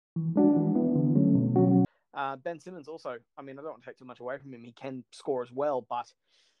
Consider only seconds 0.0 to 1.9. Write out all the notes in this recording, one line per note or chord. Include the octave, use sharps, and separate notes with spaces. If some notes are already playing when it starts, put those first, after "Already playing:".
E3
G#3 D4 F#4
E3
B3 E4
D3
F#3 A3 C#4
B2
F#3 C#4 F#4